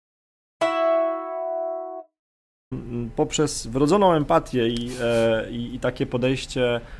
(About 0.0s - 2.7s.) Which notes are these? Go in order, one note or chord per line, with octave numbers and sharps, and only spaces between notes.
E4 F#4 E5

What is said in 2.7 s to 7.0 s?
poprzez wrodzoną empatię i, e, i, i takie podejście